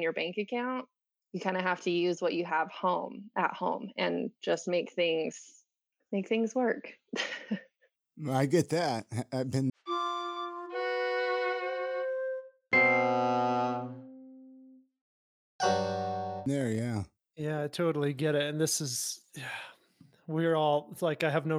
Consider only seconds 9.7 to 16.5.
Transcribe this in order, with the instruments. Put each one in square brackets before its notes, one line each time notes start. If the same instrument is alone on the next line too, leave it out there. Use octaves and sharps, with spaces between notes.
[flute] F4 [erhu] D6
[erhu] F#4 [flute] B4
[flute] C5
[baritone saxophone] B2 [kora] C4 [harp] C7
[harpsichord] G2 F#3 F#5 G5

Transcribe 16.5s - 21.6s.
there, yeah. Yeah, I totally get it. And this is we're all it's like I have no